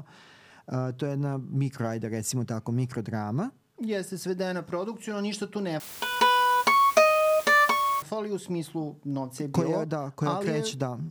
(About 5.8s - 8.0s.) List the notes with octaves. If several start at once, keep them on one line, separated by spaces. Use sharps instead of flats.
B4
B4
C#6
D#5
D5
C#6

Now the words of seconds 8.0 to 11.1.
fali u smislu novca je bilo. Koja, da, koja kreće, da.